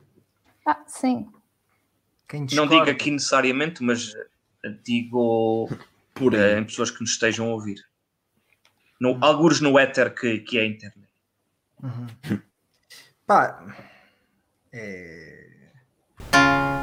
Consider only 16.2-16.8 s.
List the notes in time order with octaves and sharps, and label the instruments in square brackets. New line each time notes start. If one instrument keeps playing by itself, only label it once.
[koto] C#3 F4